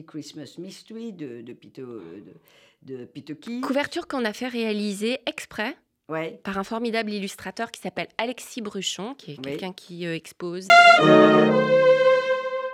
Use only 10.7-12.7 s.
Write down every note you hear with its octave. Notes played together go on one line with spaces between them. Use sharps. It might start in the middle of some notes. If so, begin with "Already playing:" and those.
Already playing: F5
D#3 F#3 A3 D#5
C5